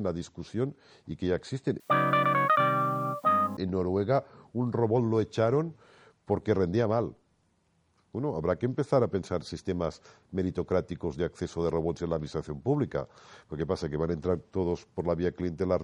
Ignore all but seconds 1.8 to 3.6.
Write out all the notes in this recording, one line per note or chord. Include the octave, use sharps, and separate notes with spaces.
C#3 F#3 B3 D#4 D5
D5
D5
C#5
D#5
C3 D#3 G3 D5
G2 D#3 G#3 C4 D#5